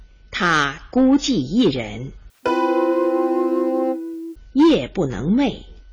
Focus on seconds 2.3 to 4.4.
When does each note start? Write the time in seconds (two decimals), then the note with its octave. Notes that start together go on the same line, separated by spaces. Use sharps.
2.46 C4 E4 F4 B4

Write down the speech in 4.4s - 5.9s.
夜不能寐，